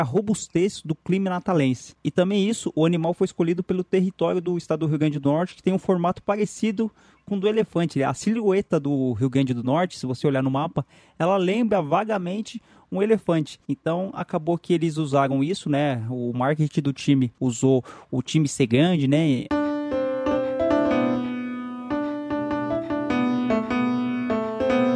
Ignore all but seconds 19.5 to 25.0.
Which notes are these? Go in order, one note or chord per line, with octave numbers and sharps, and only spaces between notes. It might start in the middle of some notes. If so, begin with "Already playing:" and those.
D4
C4
D4
C4
E4
D4
C4
B3
D4
D4
D4
E4
D4
B3
A3
B3
A3
C4
B3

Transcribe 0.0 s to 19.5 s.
a robustez do clima natalense. E também isso, o animal foi escolhido pelo território do estado do Rio Grande do Norte, que tem um formato parecido com o do elefante. A silhueta do Rio Grande do Norte, se você olhar no mapa, ela lembra vagamente um elefante. Então acabou que eles usaram isso, né? O marketing do time usou o time ser grande, né?